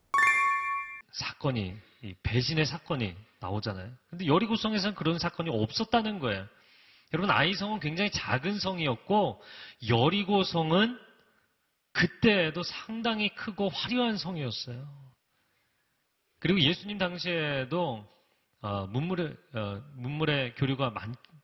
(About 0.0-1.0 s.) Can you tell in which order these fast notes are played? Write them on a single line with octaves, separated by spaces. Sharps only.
C#6 A6 C7 D7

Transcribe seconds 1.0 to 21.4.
사건이 배신의 사건이 나오잖아요. 근데 여리고성에서는 그런 사건이 없었다는 거예요. 여러분 아이성은 굉장히 작은 성이었고 여리고성은 그때에도 상당히 크고 화려한 성이었어요. 그리고 예수님 당시에도 어, 문물의 어, 문물의 교류가 많,